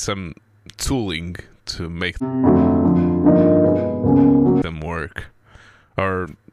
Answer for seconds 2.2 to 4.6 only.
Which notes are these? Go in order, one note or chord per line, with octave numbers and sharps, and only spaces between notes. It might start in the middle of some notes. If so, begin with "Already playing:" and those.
Already playing: C3
F2 D3 F#3 A3
F2 D3 F3
G2 D3 F3 A#3 D#4
B2 G#3 B3 D4
C#2 B2 F#3 A#3 C#4
C#3 F#3 A#3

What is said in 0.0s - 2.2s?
some tooling to make